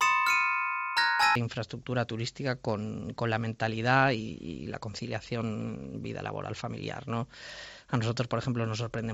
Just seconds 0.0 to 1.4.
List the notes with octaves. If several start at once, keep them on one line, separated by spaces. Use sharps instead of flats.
B5 C6 D#6 A6 C#7 E7
F6 C#7 D#7
A#5 F6 F#6 G#6 A#6
G#5 A5 E6 G#6 A#6 D#7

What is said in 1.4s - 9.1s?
infraestructura turística con, con la mentalidad y, y, la conciliación vida laboral familiar no a nosotros por ejemplo nos sorprende